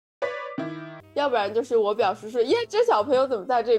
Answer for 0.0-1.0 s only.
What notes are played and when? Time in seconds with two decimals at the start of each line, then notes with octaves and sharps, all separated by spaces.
0.22 B4 C#5 D5 D6 B6
0.58 D#3 E4